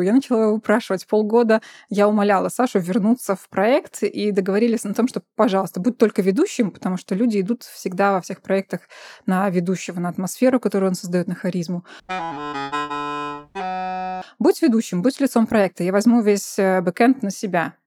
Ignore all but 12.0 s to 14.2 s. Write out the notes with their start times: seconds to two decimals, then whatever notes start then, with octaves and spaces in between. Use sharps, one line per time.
12.09 F#3
12.19 E3
12.31 C#3
12.37 D3
12.54 C#3
12.72 D3
12.90 D3
13.55 G3
13.60 F#3